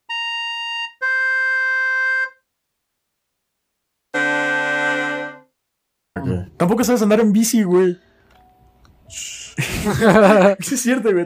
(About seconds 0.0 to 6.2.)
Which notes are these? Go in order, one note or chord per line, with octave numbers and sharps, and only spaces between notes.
A#5
C5
D3 C4 D4 C5